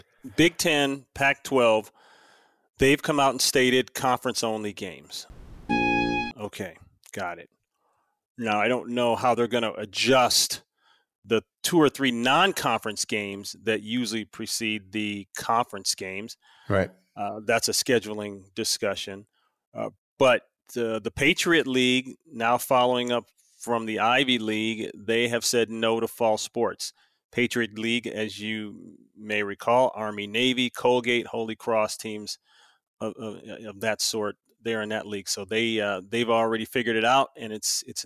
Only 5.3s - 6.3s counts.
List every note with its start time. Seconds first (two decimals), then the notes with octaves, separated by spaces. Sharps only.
5.69 A#1 G#5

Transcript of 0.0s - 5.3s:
Big Ten, Pac 12, they've come out and stated conference only games.